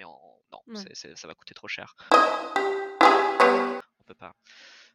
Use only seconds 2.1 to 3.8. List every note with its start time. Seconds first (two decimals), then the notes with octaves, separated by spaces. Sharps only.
2.11 E4 D#5
2.56 G4
3.01 E4 G4 G#4
3.40 G3 B3 C#5